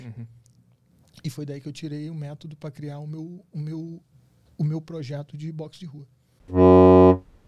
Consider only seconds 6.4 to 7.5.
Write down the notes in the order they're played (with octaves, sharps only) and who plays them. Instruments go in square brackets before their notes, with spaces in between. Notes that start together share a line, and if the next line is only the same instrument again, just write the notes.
[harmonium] F#2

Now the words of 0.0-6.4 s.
Uhum. E foi daí que eu tirei o método para criar o meu, o, meu, o meu projeto de boxe de rua.